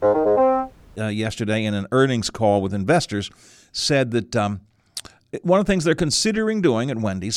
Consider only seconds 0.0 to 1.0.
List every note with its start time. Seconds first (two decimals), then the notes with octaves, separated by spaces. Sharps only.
0.02 G#2
0.14 D#3
0.25 G#2
0.37 C4